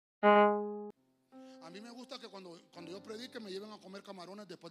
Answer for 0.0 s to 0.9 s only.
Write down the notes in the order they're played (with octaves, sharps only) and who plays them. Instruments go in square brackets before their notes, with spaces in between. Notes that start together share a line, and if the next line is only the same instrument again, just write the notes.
[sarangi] G#3